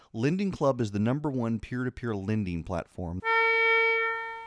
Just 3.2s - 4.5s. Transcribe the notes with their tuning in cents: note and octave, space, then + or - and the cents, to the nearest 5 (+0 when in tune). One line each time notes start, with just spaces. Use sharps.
A#4 -45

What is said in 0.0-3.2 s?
Lending Club is the number one peer-to-peer lending platform.